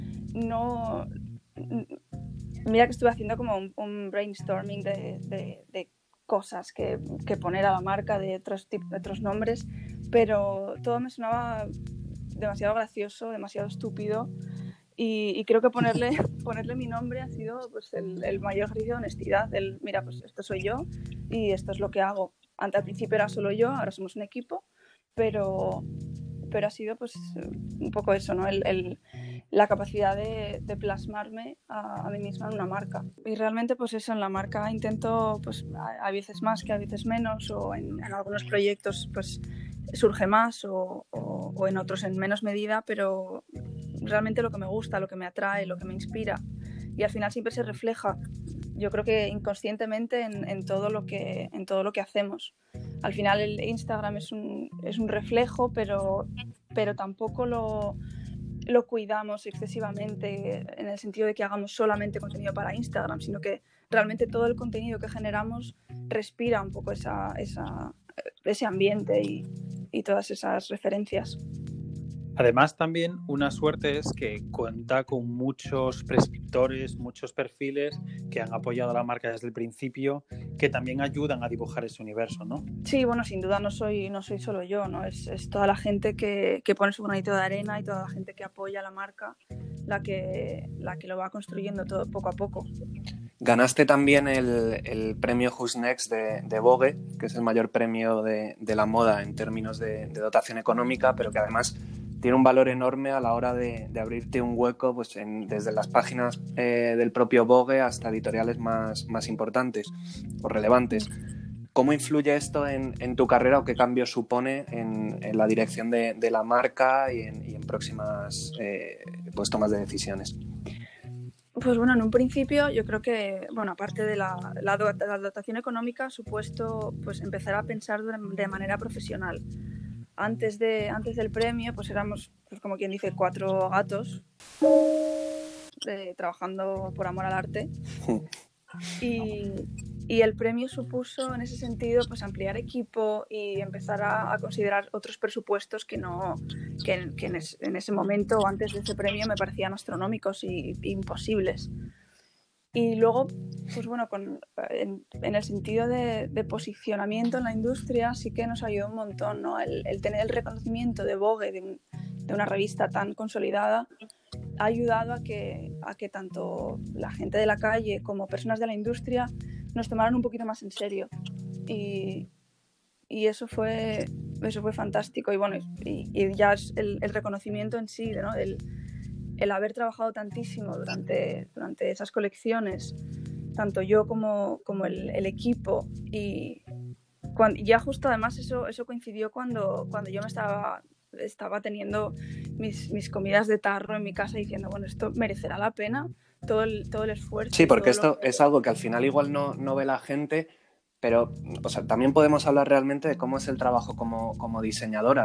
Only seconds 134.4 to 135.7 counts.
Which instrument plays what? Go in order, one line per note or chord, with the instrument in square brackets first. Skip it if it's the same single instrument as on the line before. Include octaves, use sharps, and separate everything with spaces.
[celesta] D#4 C#5 D#5